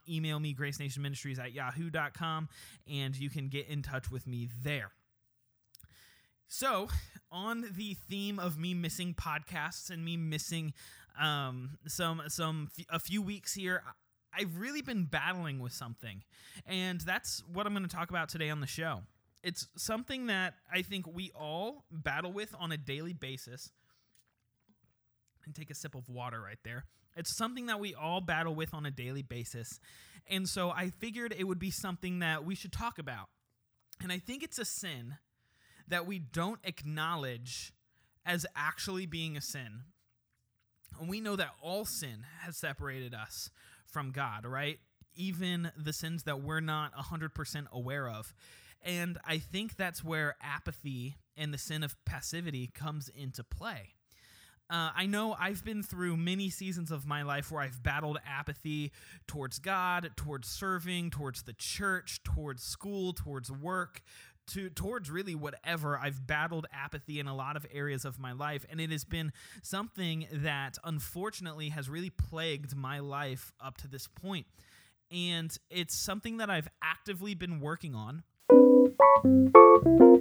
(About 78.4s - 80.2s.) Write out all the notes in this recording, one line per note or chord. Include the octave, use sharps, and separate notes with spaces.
C4 D4 B4
C#5 A5 B5 C#6
G2 C4
F4 A4 C5 C#6 D6
C2 E4
C4 F4 A#4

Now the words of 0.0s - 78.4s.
Email me, gracenationministries at yahoo.com, and you can get in touch with me there. So, on the theme of me missing podcasts and me missing um, some some a few weeks here, I've really been battling with something, and that's what I'm going to talk about today on the show. It's something that I think we all battle with on a daily basis. And take a sip of water right there. It's something that we all battle with on a daily basis. And so I figured it would be something that we should talk about. And I think it's a sin that we don't acknowledge as actually being a sin. And we know that all sin has separated us from God, right? Even the sins that we're not 100% aware of. And I think that's where apathy and the sin of passivity comes into play. Uh, I know I've been through many seasons of my life where I've battled apathy towards God, towards serving, towards the church, towards school, towards work, to towards really whatever. I've battled apathy in a lot of areas of my life, and it has been something that unfortunately has really plagued my life up to this point. And it's something that I've actively been working on